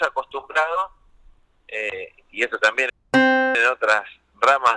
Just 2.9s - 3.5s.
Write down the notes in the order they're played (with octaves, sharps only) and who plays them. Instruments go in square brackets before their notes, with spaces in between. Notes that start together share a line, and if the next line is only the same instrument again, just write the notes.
[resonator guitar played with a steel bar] C4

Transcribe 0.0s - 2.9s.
acostumbrado, eh, y esto también